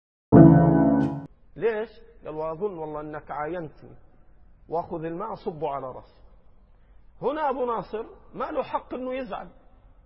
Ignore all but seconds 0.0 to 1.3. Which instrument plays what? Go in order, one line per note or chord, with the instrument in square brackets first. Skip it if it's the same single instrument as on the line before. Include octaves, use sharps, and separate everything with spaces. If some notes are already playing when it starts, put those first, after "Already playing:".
[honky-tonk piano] D2 C#3 E3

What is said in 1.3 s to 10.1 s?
ليش؟ قال وأظن والله إنك عاينتني. واخذ الماء صبه على راسي هنا أبو ناصر ما له حق إنه يزعل.